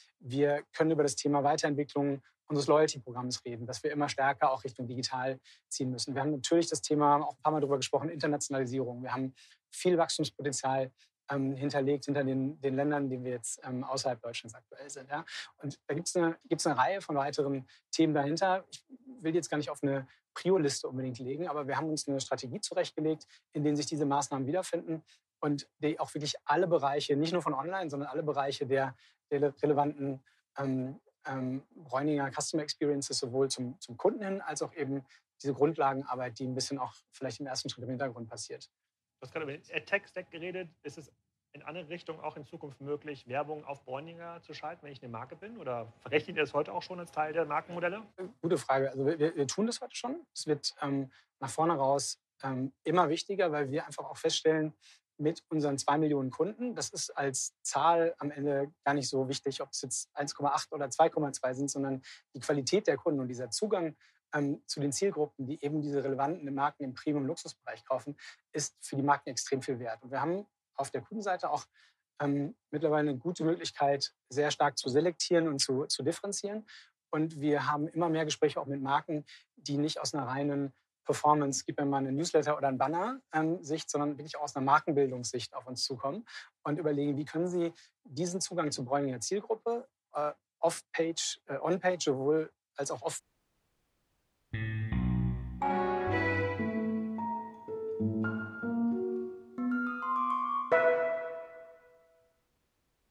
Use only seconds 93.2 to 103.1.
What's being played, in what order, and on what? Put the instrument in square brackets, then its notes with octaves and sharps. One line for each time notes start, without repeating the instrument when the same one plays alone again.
[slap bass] A2
B1
[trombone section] B2 C#4 F#4 [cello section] G3 [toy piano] G#5
[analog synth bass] G2 [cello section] E4 B4
[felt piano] A3
A#5
A4
A2
F6
A#3
F#4
[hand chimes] B3
F6
D#6
C6
D6
C#6
[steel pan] B4 E5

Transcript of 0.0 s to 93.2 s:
wir können über das Thema Weiterentwicklung unseres Loyalty-Programms reden, dass wir immer stärker auch Richtung digital ziehen müssen. Wir haben natürlich das Thema, auch ein paar Mal darüber gesprochen, Internationalisierung. Wir haben viel Wachstumspotenzial ähm, hinterlegt hinter den, den Ländern, die wir jetzt ähm, außerhalb Deutschlands aktuell sind. Ja? Und da gibt es eine, eine Reihe von weiteren Themen dahinter. Ich will jetzt gar nicht auf eine Prio-Liste unbedingt legen, aber wir haben uns eine Strategie zurechtgelegt, in denen sich diese Maßnahmen wiederfinden und die auch wirklich alle Bereiche, nicht nur von online, sondern alle Bereiche der, der relevanten ähm, ähm, Bräuninger Customer Experiences sowohl zum, zum Kunden hin als auch eben diese Grundlagenarbeit, die ein bisschen auch vielleicht im ersten Schritt im Hintergrund passiert. Du hast gerade über den Tech-Stack geredet. Ist es in andere Richtungen auch in Zukunft möglich, Werbung auf Bräuninger zu schalten, wenn ich eine Marke bin? Oder verrechnet ihr das heute auch schon als Teil der Markenmodelle? Gute Frage. Also wir, wir tun das heute schon. Es wird ähm, nach vorne raus ähm, immer wichtiger, weil wir einfach auch feststellen, mit unseren zwei Millionen Kunden, das ist als Zahl am Ende gar nicht so wichtig, ob es jetzt 1,8 oder 2,2 sind, sondern die Qualität der Kunden und dieser Zugang ähm, zu den Zielgruppen, die eben diese relevanten Marken im Premium-Luxusbereich kaufen, ist für die Marken extrem viel wert. Und wir haben auf der Kundenseite auch ähm, mittlerweile eine gute Möglichkeit, sehr stark zu selektieren und zu, zu differenzieren. Und wir haben immer mehr Gespräche auch mit Marken, die nicht aus einer reinen Performance, gib mir mal einen Newsletter oder ein Banner-Sicht, ähm, sondern wirklich aus einer Markenbildungssicht auf uns zukommen und überlegen, wie können sie diesen Zugang zur Bräuninger Zielgruppe äh, off-page, äh, on-page sowohl als auch